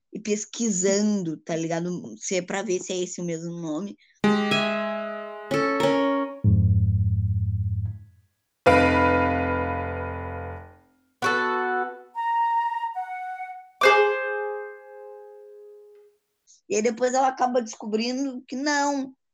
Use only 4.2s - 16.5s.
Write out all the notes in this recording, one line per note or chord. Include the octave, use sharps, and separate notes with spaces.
G#3 G4
E5 G#5
C#4 A4
C#4 A#4
F2 G#2
F1 B4 F5 B5 D7
B3 F#4 A4
A#5
F#5
G#4 C5 D6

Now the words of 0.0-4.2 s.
e pesquisando, tá ligado? Se é pra ver se é esse o mesmo nome.